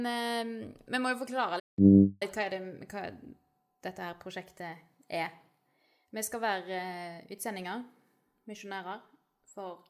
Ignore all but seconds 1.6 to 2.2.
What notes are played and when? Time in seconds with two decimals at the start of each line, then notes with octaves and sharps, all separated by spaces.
1.79 G2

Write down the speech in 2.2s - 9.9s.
litt hva, det, hva dette her prosjektet er. Vi skal være uh, utsendinger, misjonærer, for